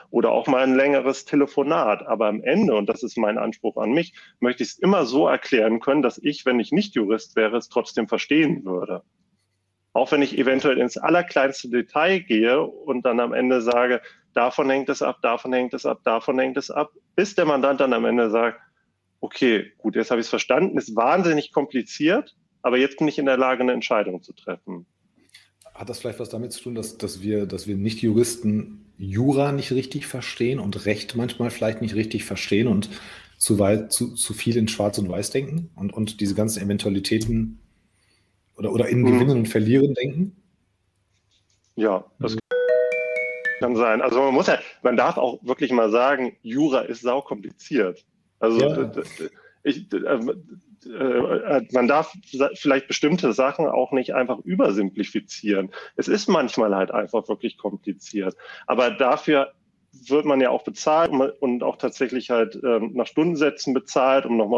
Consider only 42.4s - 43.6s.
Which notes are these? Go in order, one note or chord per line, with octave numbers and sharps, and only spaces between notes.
B4
D#5
D7
C#7
A6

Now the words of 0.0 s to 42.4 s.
oder auch mal ein längeres Telefonat. Aber am Ende, und das ist mein Anspruch an mich, möchte ich es immer so erklären können, dass ich, wenn ich nicht Jurist wäre, es trotzdem verstehen würde. Auch wenn ich eventuell ins allerkleinste Detail gehe und dann am Ende sage, davon hängt es ab, davon hängt es ab, davon hängt es ab, bis der Mandant dann am Ende sagt, okay, gut, jetzt habe ich es verstanden, ist wahnsinnig kompliziert, aber jetzt bin ich in der Lage, eine Entscheidung zu treffen. Hat das vielleicht was damit zu tun, dass, dass wir, dass wir Nicht-Juristen Jura nicht richtig verstehen und Recht manchmal vielleicht nicht richtig verstehen und zu, weit, zu, zu viel in Schwarz und Weiß denken und, und diese ganzen Eventualitäten oder, oder in mhm. Gewinnen und Verlieren denken? Ja, das mhm.